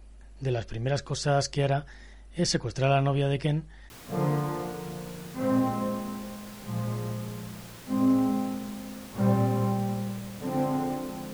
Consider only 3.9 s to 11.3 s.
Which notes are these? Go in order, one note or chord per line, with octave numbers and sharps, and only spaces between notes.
D3 F3 A#3
A#2 G#3 C4
A#2 F3 G#3
A#2 G#3 C4
A#2 G3 C4
D3 F3 G#3 C4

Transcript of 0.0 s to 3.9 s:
de las primeras cosas que hará es secuestrar a la novia de Ken,